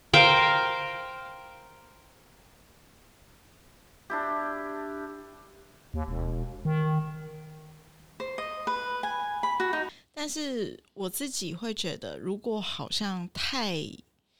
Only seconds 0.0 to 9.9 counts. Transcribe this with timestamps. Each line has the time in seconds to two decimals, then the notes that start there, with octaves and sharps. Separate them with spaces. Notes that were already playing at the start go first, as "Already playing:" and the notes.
0.14 A#4 C5 F5 G5
4.10 D4 E4 G4
5.94 D#2
6.08 E1
6.65 D#3
8.20 C5
8.38 D#5
8.67 B4
9.03 G#5
9.43 B5
9.60 F#4
9.73 D#4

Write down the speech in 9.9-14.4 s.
但是我自己会觉得，如果好像太